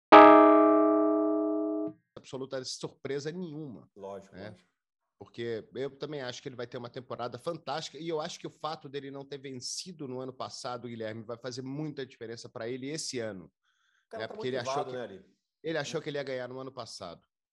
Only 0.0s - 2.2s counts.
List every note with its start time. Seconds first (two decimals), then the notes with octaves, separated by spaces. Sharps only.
0.12 D#4 G#4 E5 D6